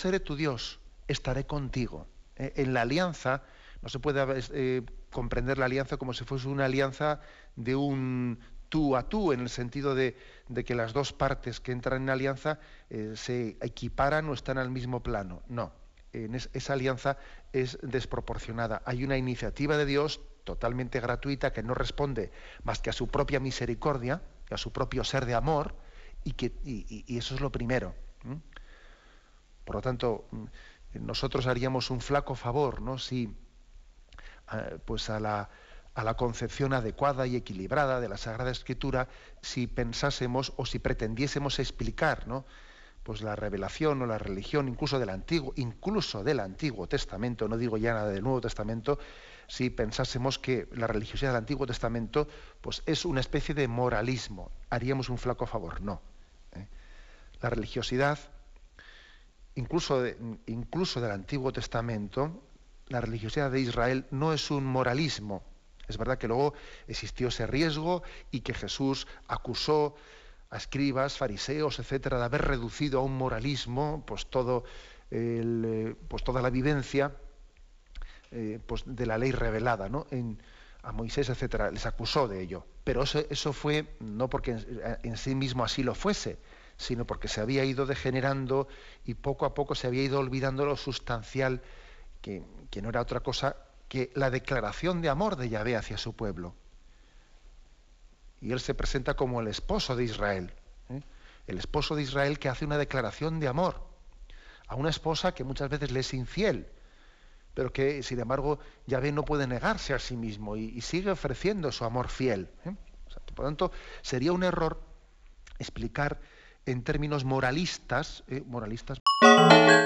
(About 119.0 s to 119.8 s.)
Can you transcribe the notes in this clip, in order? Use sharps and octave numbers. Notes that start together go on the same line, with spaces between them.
C#6
A#3 G#4 C#5 F#5 D#6
E3 F#7
D#4 A4 C#5 E5 F5 A5
G#4 G6 G#6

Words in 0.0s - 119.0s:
seré tu Dios, estaré contigo. ¿eh? En la alianza no se puede eh, comprender la alianza como si fuese una alianza de un tú a tú, en el sentido de, que las dos partes que entran en alianza se equiparan o están al mismo plano. No. en esa alianza es desproporcionada. Hay una iniciativa de Dios totalmente gratuita que no responde más que a su propia misericordia, a su propio ser de amor, y, que, y, eso es lo primero. Por lo tanto, mm, nosotros haríamos un flaco favor, ¿no? Si pues a la, a la concepción adecuada y equilibrada de la Sagrada Escritura, si pensásemos o si pretendiésemos explicar, ¿no? pues la revelación o la religión incluso del antiguo incluso del antiguo testamento no digo ya nada del nuevo testamento si pensásemos que la religiosidad del antiguo testamento pues es una especie de moralismo haríamos un flaco favor no. La religiosidad incluso incluso del antiguo testamento la religiosidad de Israel no es un moralismo es verdad que luego existió ese riesgo y que Jesús acusó a escribas, fariseos, etcétera, de haber reducido a un moralismo pues todo eh, pues toda la vivencia eh, pues de la ley revelada ¿no? a Moisés, etcétera, les acusó de ello. Pero eso fue no porque en, sí mismo así lo fuese, sino porque se había ido degenerando y poco a poco se había ido olvidando lo sustancial, que, que no era otra cosa que la declaración de amor de Yahvé hacia su pueblo y él se presenta como el esposo de Israel. ¿eh? El esposo de Israel que hace una declaración de amor a una esposa que muchas veces le es infiel, pero que sin embargo Yahvé no puede negarse a sí mismo y, sigue ofreciendo su amor fiel. ¿eh? por lo tanto, sería un error explicar en términos moralistas, ¿eh? moralistas,